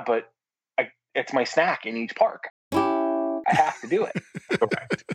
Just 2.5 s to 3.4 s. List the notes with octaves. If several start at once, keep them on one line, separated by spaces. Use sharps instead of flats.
C#4 E4 G4